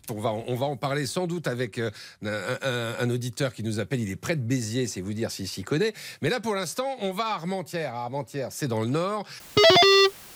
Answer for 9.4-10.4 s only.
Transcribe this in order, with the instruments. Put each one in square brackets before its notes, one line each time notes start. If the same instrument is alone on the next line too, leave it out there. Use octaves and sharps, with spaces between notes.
[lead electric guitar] G#4
E5
F#4
F5
G4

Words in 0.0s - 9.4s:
On va, on va en parler sans doute avec euh, un, un- un auditeur qui nous appelle. Il est près de Béziers, c'est vous dire s'il s'y connaît. Mais là, pour l'instant, on va à Armentières. À Armentières, c'est dans le Nord.